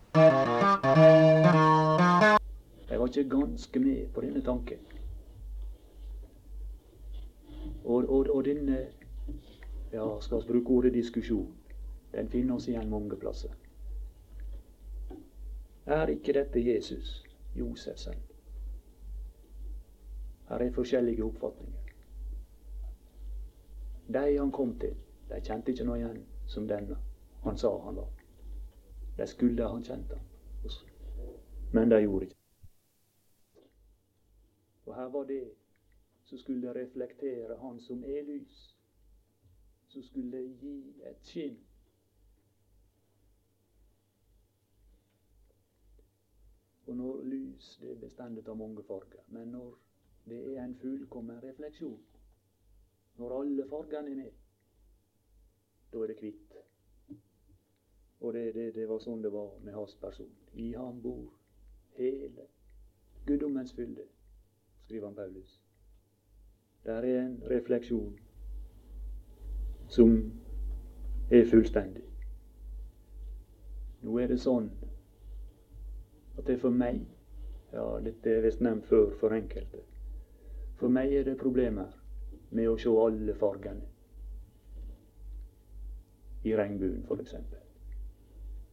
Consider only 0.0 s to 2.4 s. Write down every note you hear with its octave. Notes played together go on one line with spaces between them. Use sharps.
D#3
C3
A#2
G3
C3
D#3
F3
D#3
F3
G#3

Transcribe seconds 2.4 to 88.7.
De var ikke ganske med på denne tanken. Og, og, og denne ja, skal vi bruke ordet diskusjon, den finner oss igjen mange plasser. Er ikke dette Jesus, Josef sønn? Her er forskjellige oppfatninger. De han kom til, de kjente ikke noe igjen som denne han sa han var. De skulle han kjent han, men de gjorde ikke Og her var det som skulle reflektere Han som er lys som skulle gi et skinn. Og når lys det er bestandet av mange farger, men når det er en fullkommen refleksjon, når alle fargene er med, da er det hvitt. Og det, det, det, var sånn det var med hans person. I ham bor hele guddommens fylde, skriver han Paulus. Der er en refleksjon som er fullstendig. Nå er det sånn at det er for meg Ja, dette er visst nevnt før for enkelte. For meg er det problemer med å se alle fargene i regnbuen, f.eks.